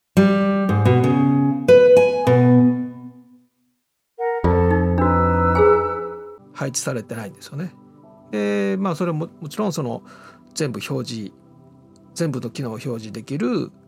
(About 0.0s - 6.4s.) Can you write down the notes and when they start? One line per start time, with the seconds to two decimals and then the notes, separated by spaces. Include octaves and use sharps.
0.17 G3
0.69 G#2
0.85 B2
1.04 C#3
1.68 B4
1.97 G#5
2.27 B2
4.18 A#4 F#5
4.44 F2 F4 A4 D5
4.71 D#4
4.98 D4 D#4 F#4 B4 E6
5.55 G#4 C5 G#5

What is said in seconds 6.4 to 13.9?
配置されてないんですよね。でまあそれももちろんその全部表示全部の機能を表示できる